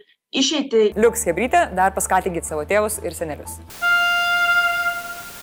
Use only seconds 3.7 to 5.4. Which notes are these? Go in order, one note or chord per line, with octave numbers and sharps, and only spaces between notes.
F5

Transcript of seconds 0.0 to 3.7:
išeiti. Liuks Hebrytė, dar paskatinkit savo tėvus ir senelius.